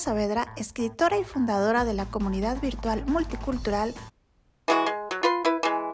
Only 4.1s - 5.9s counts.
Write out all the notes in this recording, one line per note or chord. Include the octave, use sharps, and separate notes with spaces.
E3 G#3 F#4
G#3
F#3
F4 B4 C6
E4 B4
E3 G#3